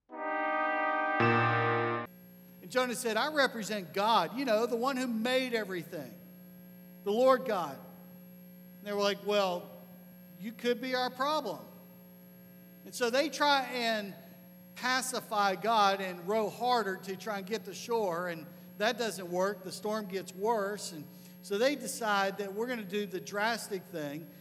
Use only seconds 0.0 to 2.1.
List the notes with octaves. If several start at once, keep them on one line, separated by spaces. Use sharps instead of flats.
B3 D4 D#4 G4
A#2 D6 E7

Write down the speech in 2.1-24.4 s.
And Jonah said, I represent God, you know, the one who made everything, the Lord God. And they were like, Well, you could be our problem. And so they try and pacify God and row harder to try and get to shore. And that doesn't work. The storm gets worse. And so they decide that we're going to do the drastic thing.